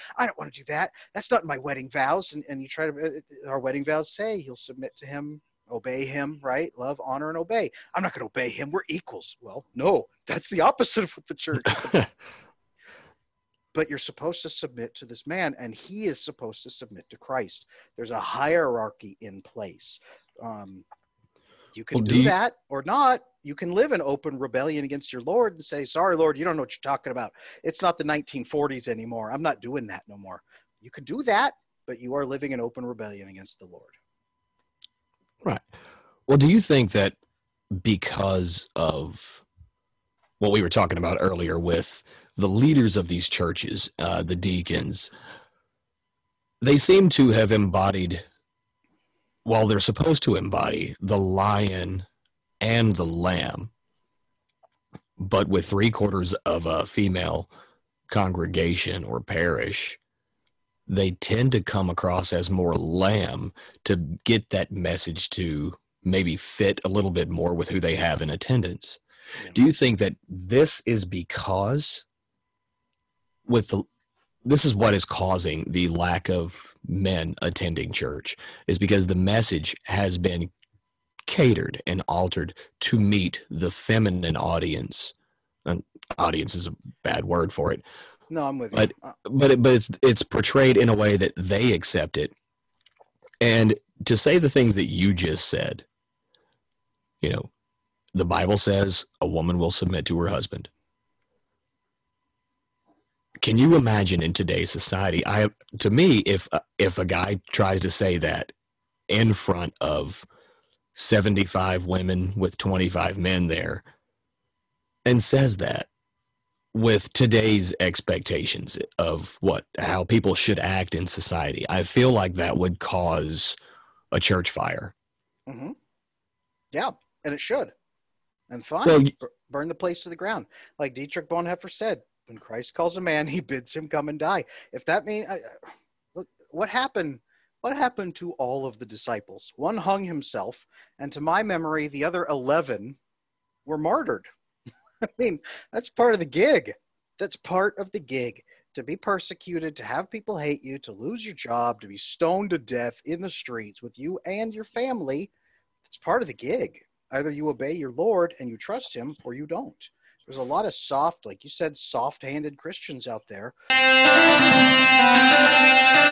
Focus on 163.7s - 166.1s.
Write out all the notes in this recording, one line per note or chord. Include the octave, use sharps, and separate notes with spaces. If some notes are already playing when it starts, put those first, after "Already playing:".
Already playing: C4
D4
E4
D4
C4
C4
B3
C4
D4
C4
D4